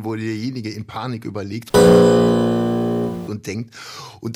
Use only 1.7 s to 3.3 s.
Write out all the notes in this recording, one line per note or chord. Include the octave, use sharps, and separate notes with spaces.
A#1 B4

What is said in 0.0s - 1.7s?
wo derjenige in Panik überlegt